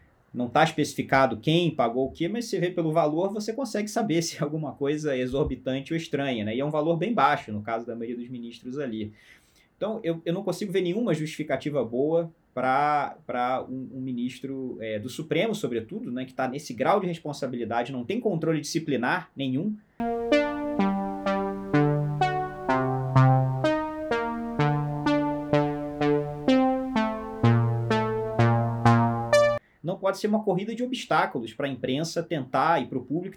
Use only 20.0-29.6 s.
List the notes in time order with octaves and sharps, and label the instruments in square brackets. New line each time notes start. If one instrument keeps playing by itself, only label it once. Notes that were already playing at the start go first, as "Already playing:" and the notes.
Already playing: [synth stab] A#3
D4
G3
G3
D3
F#4
C3
C3
D#4
A#3
D3
D4
D3
D3
C4
A3
A#2
A3
A#2
A#2
D5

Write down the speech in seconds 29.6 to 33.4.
não pode ser uma corrida de obstáculos para a imprensa tentar e para o público